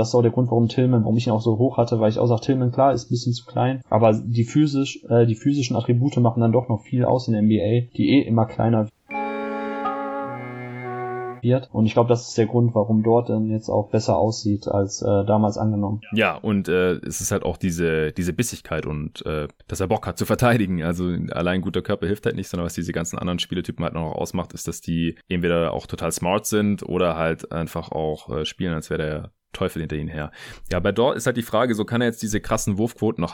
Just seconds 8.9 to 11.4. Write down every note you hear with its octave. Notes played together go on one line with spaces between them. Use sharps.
A3 C#4 G#4 G#5 D7
G5 D#6
B2
F#4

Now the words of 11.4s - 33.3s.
wird. Und ich glaube, das ist der Grund, warum dort dann jetzt auch besser aussieht als äh, damals angenommen. Ja, und äh, es ist halt auch diese, diese Bissigkeit und äh, dass er Bock hat zu verteidigen. Also allein guter Körper hilft halt nicht, sondern was diese ganzen anderen Spielertypen halt noch ausmacht, ist, dass die entweder auch total smart sind oder halt einfach auch äh, spielen, als wäre der Teufel hinter ihnen her. Ja, bei Dort ist halt die Frage, so kann er jetzt diese krassen Wurfquoten noch